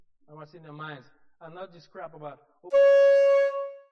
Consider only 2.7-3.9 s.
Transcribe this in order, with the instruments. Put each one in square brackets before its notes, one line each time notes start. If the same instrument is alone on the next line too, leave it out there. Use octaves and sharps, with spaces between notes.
[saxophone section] C#5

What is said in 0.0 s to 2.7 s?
and what's in their minds, and not just crap about, oh